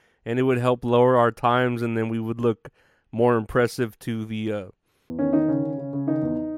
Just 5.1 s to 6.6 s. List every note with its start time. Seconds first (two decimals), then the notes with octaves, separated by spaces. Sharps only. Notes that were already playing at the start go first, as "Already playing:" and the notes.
Already playing: E2
5.19 D#3 C#4
5.33 D#3 D#4
5.48 C#3 C#4
5.63 C#3
5.78 C#3
5.93 C#3
6.07 D#3 D#4
6.22 E2